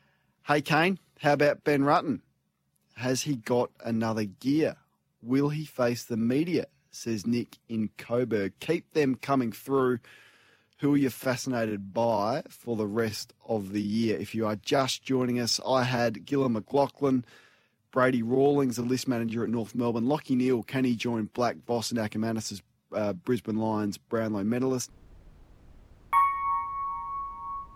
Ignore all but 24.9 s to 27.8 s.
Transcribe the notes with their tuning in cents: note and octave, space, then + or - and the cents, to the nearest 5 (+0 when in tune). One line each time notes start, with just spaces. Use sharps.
A#5 +0 C#6 +0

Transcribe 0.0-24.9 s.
Hey, Kane, how about Ben Rutten? Has he got another gear? Will he face the media? Says Nick in Coburg. Keep them coming through. Who are you fascinated by for the rest of the year? If you are just joining us, I had Gillon McLachlan, Brady Rawlings, the list manager at North Melbourne, Lachie Neale, can he join Black Voss and Akermanis as uh, Brisbane Lions Brownlow medalist?